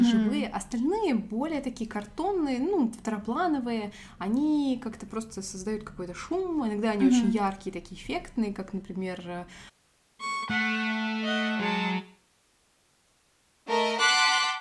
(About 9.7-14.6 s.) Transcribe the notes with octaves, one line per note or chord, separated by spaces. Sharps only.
C#6
A3 F#5
D#5 F#5
F#3 G#3 A5
A3 A#4 D#5
F#5 A5 C6 D6 F#6 B6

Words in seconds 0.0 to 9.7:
живые. Остальные более такие картонные, ну, второплановые. Они как-то просто создают какой-то шум. Иногда они Мгм. очень яркие, такие эффектные, как, например,